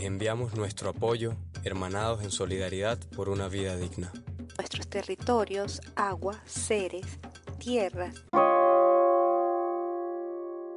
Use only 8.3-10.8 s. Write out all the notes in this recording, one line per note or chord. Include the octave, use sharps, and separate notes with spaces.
F4 G4 C#5 D#5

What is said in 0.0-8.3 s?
enviamos nuestro apoyo, hermanados en solidaridad por una vida digna. Nuestros territorios, agua, seres, tierras